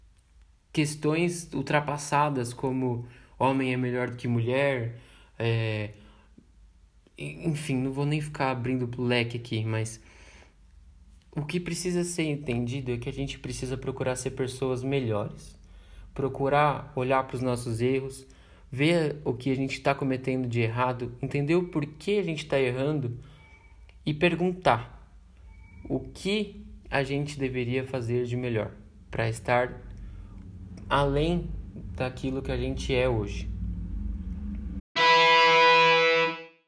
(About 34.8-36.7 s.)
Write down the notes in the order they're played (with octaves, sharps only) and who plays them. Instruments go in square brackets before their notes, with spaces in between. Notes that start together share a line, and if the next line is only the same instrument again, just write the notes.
[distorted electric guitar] E4 B4